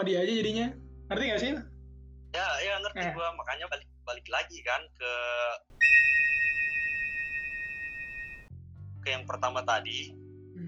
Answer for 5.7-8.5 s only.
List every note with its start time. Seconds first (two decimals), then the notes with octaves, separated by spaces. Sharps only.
5.81 A#6 D#7 E7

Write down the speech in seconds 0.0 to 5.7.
dia aja jadinya. Ngerti gak sih? Ya ya ngerti Eh. gue makanya balik balik lagi kan ke